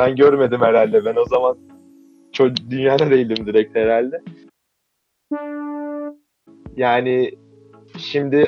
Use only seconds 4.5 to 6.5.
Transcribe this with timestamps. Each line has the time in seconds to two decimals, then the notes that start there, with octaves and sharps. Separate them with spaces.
5.31 D4